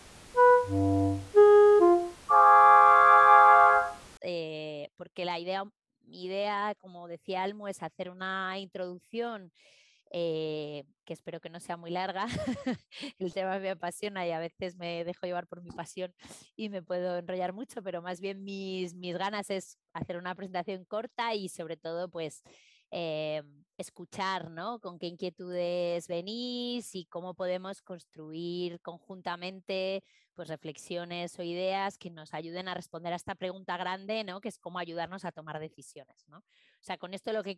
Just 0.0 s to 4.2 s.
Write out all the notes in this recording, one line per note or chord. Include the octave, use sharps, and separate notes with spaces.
B4
G2
G#4
F4
G#4 C5 F5 G#5 C#6 D6